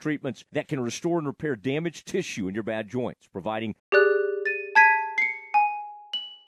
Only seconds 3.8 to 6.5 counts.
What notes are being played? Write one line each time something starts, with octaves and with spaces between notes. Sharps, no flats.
G4 G#4 D5 F#6
A6 D#7
A5 G#6 B6 D#7
C7 C#7
G#5
F#7